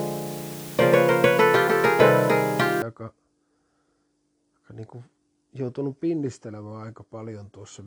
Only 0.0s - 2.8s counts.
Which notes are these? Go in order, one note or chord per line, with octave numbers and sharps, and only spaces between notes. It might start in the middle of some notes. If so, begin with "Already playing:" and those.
Already playing: D3 F3 G#3
C#3 F3 A#3 C5 D5
B4 C#5
A#4 C5
B4 C#5
A4 B4
F4 G4
G4 A4
G#4 A#4
C3 D#3 G3 C4 A4 B4
G#4 A#4
F4 G4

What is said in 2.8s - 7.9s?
aika, aika niin kuin joutunut pinnistelemään aika paljon tuossa